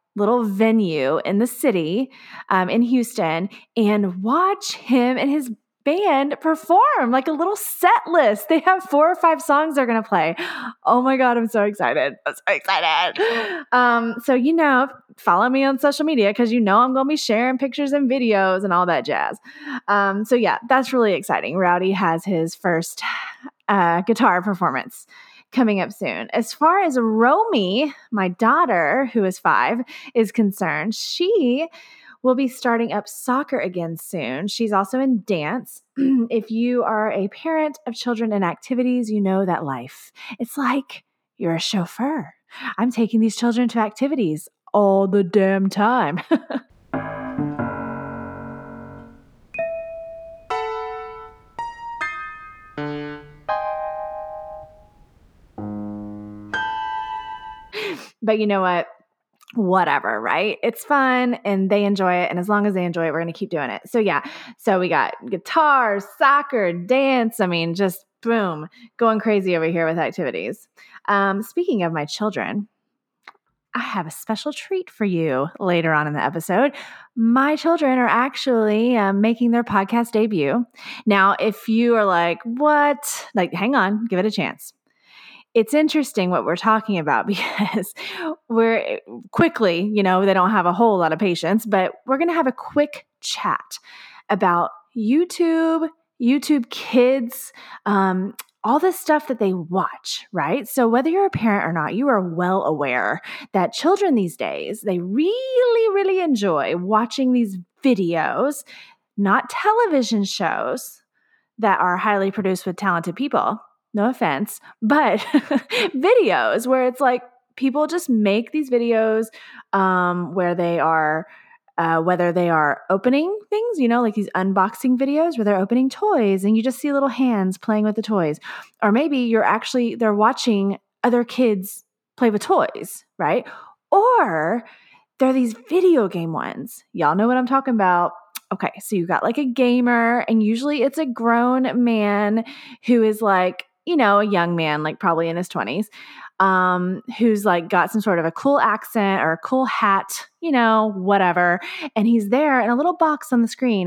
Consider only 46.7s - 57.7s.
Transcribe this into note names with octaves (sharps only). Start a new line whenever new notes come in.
G#1
D3
F#1
E5 D#7
A4 F#5 B5 E6
A#5
D#6 G6 A6 C7
D3
D#5 G5 G#5 C6
G#2
A5 B5 G6